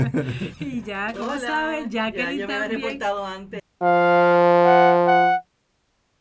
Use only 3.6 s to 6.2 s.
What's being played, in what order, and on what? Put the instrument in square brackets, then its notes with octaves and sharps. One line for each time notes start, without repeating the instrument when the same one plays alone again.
[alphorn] F3 [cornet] F5
[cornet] F#5
F#5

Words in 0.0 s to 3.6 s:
y ya, ¿cómo sabes? Jacqueline ya, me había reportado antes.